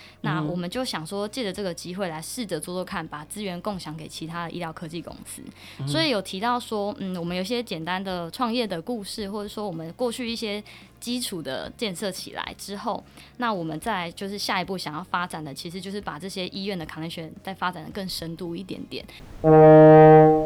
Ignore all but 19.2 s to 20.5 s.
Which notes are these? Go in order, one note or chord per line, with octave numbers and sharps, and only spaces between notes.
D#3